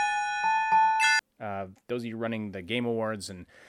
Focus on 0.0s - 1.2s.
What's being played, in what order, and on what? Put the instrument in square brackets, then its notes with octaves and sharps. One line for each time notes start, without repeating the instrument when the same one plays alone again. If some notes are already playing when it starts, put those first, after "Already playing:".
Already playing: [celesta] G#5 [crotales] F#6 A6 D#7
[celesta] A5
A5
[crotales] F#6 A6 C7 E7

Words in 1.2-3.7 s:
uh, those of you running the game awards and